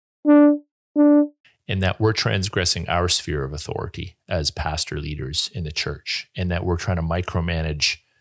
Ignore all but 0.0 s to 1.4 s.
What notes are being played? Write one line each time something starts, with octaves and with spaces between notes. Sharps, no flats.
D4
D4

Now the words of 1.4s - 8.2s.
in that we're transgressing our sphere of authority as pastor leaders in the church and that we're trying to micromanage